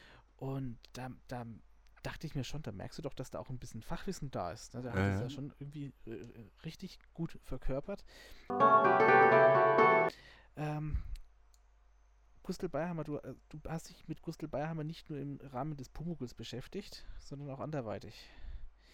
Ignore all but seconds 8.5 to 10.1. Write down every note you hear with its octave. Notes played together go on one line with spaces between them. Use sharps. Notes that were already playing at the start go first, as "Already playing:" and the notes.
Already playing: G2 B3
A3 C#4
F#3 G4 B4
A4
G4 B4
A4
C#3 E4 G4
F#4 A4
E3 G3 F#4 A4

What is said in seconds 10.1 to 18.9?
Ähm, Gustl Bayerhammer, du, äh, du hast dich mit Gustl Bayerhammer nicht nur im Rahmen des Pumuckls beschäftigt, sondern auch anderweitig.